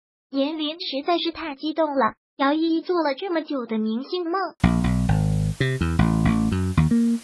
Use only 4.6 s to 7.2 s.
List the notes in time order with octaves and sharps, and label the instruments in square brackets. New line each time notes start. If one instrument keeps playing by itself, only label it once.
[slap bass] A#1
B1
G#1
C3
E2
A1
A1
F#2
D#2
A#3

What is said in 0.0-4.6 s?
严玲实在是太激动了。姚依依做了这么久的明星梦，